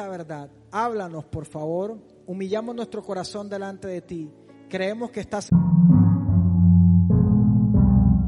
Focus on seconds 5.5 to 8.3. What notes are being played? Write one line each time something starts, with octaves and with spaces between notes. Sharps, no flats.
D#3 F3
G#2 F#3 B3 C#4
C#4
F#2 F3
A1 B2 G#3
C2 F2 B2 G3